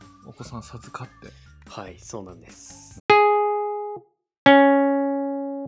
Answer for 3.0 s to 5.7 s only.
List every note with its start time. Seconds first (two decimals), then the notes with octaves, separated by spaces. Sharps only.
3.10 G#4
4.46 C#4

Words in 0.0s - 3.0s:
お子さん授かって、はい、そうなんです。